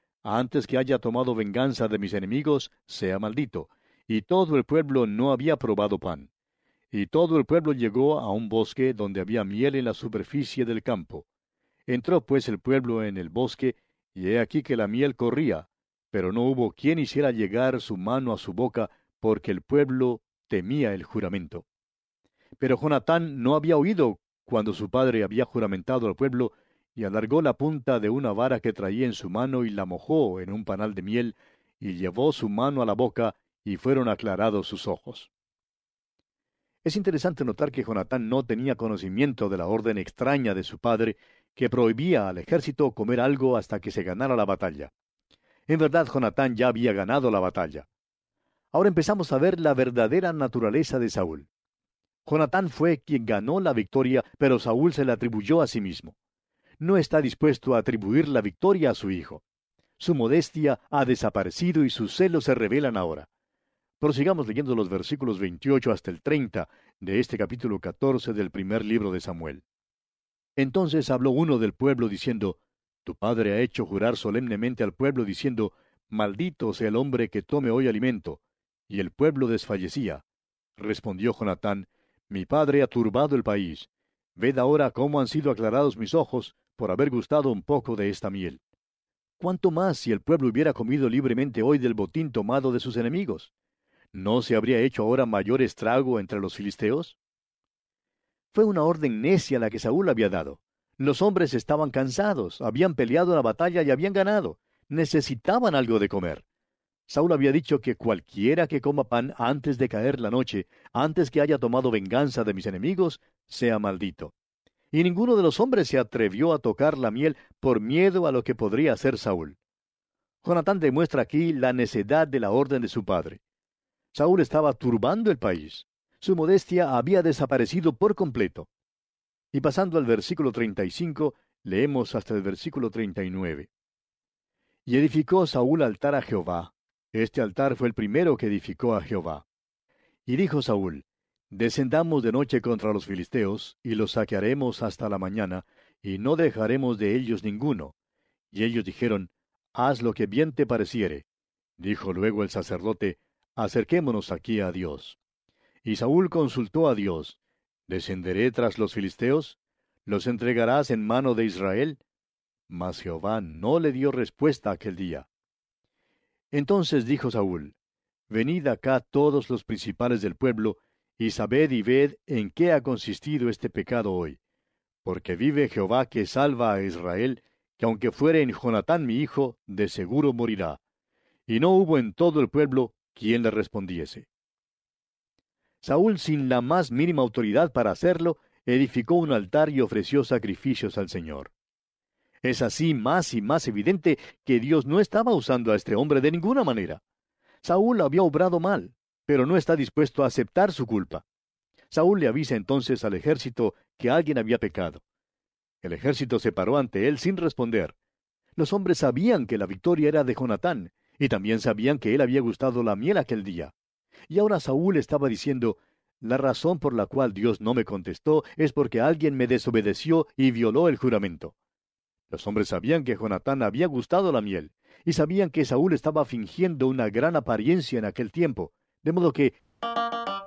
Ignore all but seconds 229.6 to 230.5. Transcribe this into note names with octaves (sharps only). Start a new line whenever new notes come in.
A#3
A#3
A#3
G3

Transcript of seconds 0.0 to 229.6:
antes que haya tomado venganza de mis enemigos, sea maldito. Y todo el pueblo no había probado pan. Y todo el pueblo llegó a un bosque donde había miel en la superficie del campo. Entró pues el pueblo en el bosque, y he aquí que la miel corría, pero no hubo quien hiciera llegar su mano a su boca, porque el pueblo temía el juramento. Pero Jonatán no había oído cuando su padre había juramentado al pueblo, y alargó la punta de una vara que traía en su mano y la mojó en un panal de miel, y llevó su mano a la boca, y fueron aclarados sus ojos. Es interesante notar que Jonatán no tenía conocimiento de la orden extraña de su padre, que prohibía al ejército comer algo hasta que se ganara la batalla. En verdad, Jonatán ya había ganado la batalla. Ahora empezamos a ver la verdadera naturaleza de Saúl. Jonatán fue quien ganó la victoria, pero Saúl se la atribuyó a sí mismo no está dispuesto a atribuir la victoria a su hijo. Su modestia ha desaparecido y sus celos se revelan ahora. Prosigamos leyendo los versículos 28 hasta el 30 de este capítulo 14 del primer libro de Samuel. Entonces habló uno del pueblo diciendo, Tu padre ha hecho jurar solemnemente al pueblo diciendo, Maldito sea el hombre que tome hoy alimento. Y el pueblo desfallecía. Respondió Jonatán, Mi padre ha turbado el país. Ved ahora cómo han sido aclarados mis ojos, por haber gustado un poco de esta miel. ¿Cuánto más si el pueblo hubiera comido libremente hoy del botín tomado de sus enemigos? ¿No se habría hecho ahora mayor estrago entre los filisteos? Fue una orden necia la que Saúl había dado. Los hombres estaban cansados, habían peleado la batalla y habían ganado. Necesitaban algo de comer. Saúl había dicho que cualquiera que coma pan antes de caer la noche, antes que haya tomado venganza de mis enemigos, sea maldito. Y ninguno de los hombres se atrevió a tocar la miel por miedo a lo que podría hacer Saúl. Jonatán demuestra aquí la necedad de la orden de su padre. Saúl estaba turbando el país. Su modestia había desaparecido por completo. Y pasando al versículo 35, leemos hasta el versículo 39. Y edificó Saúl altar a Jehová. Este altar fue el primero que edificó a Jehová. Y dijo Saúl, Descendamos de noche contra los filisteos, y los saquearemos hasta la mañana, y no dejaremos de ellos ninguno. Y ellos dijeron, Haz lo que bien te pareciere. Dijo luego el sacerdote, Acerquémonos aquí a Dios. Y Saúl consultó a Dios, ¿Descenderé tras los filisteos? ¿Los entregarás en mano de Israel? Mas Jehová no le dio respuesta aquel día. Entonces dijo Saúl, Venid acá todos los principales del pueblo, y sabed y ved en qué ha consistido este pecado hoy. Porque vive Jehová que salva a Israel, que aunque fuere en Jonatán mi hijo, de seguro morirá. Y no hubo en todo el pueblo quien le respondiese. Saúl, sin la más mínima autoridad para hacerlo, edificó un altar y ofreció sacrificios al Señor. Es así más y más evidente que Dios no estaba usando a este hombre de ninguna manera. Saúl había obrado mal, pero no está dispuesto a aceptar su culpa. Saúl le avisa entonces al ejército que alguien había pecado. El ejército se paró ante él sin responder. Los hombres sabían que la victoria era de Jonatán, y también sabían que él había gustado la miel aquel día. Y ahora Saúl estaba diciendo, la razón por la cual Dios no me contestó es porque alguien me desobedeció y violó el juramento. Los hombres sabían que Jonatán había gustado la miel, y sabían que Saúl estaba fingiendo una gran apariencia en aquel tiempo, de modo que